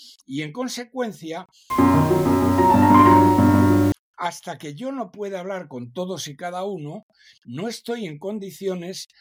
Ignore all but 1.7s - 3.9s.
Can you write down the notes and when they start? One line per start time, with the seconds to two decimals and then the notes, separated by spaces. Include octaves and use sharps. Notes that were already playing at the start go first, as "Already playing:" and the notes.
Already playing: C6
1.78 F#2
1.94 D#3
2.10 F#3
2.25 F#2
2.42 F#2
2.58 F#3 A#5
2.70 A5
2.74 G2
2.82 A#5
2.90 G2 C6
3.05 F#3 A#5
3.21 F#3
3.38 G2
3.53 G2
3.69 F#3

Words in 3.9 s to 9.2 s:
hasta que yo no pueda hablar con todos y cada uno, no estoy en condiciones